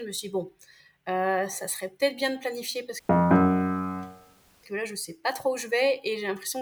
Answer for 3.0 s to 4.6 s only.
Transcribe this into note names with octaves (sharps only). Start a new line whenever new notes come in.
F2
F#2